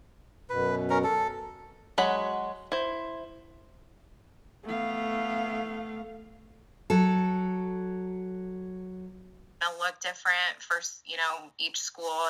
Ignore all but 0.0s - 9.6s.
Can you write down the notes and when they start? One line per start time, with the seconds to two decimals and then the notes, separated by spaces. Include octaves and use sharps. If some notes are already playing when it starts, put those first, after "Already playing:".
0.50 F#2 B2 B4
0.90 C#4 A#4
1.04 A4
1.98 F#3 G#3 F#4 F#5 B5
2.72 E4 C5
4.65 A3 B3 F5
6.90 F#3 A4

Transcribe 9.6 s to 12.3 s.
to look different for you know each school